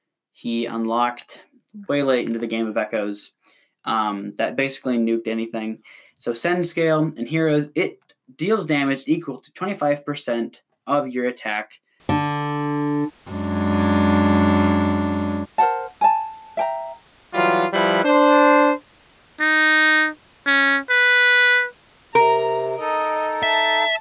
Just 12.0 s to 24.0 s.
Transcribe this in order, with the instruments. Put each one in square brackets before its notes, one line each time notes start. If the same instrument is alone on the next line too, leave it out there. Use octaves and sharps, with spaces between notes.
[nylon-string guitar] D3
[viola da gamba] F#2 G#3 D4
[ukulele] A#4 C5 F#5 A5
G#5 A5
E5 G5 A#5
[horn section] E3 F#3 G3 F4
F3 G3 E4 B4 B5
D4 C5
[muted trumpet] D#4
C#4
B4
[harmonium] C3 [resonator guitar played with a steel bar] A#4 [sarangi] A#5
[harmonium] D#4 A4 [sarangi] D#5
[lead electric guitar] E5 [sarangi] A5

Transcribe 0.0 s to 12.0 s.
he unlocked way late into the game of Echoes. Um, that basically nuked anything. So Scendscale in heroes, it deals damage equal to 25% of your attack.